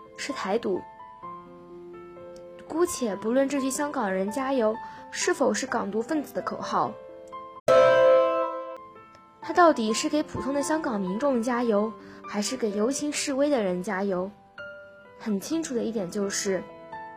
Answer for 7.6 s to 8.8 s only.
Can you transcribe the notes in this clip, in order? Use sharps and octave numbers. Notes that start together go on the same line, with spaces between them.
E4 C5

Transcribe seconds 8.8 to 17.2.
它到底是给普通的香港民众加油，还是给游行示威的人加油？很清楚的一点就是，